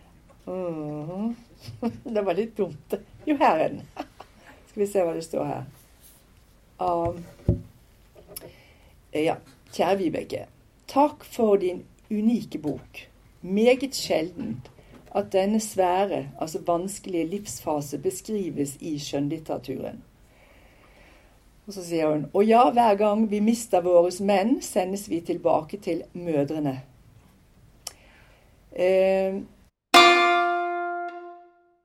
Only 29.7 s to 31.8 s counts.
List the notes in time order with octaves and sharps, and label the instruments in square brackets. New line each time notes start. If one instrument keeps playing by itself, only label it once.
[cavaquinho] F4 D6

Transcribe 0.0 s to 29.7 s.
Mm. det var litt dumt. Jo, her er den. Skal vi se hva det står her. Um, ja. Kjære Vibeke. Takk for din unike bok. Meget sjeldent at denne svære, altså vanskelige livsfase beskrives i skjønnlitteraturen. Og så sier hun Og ja, hver gang vi mister våre menn, sendes vi tilbake til mødrene. Eh,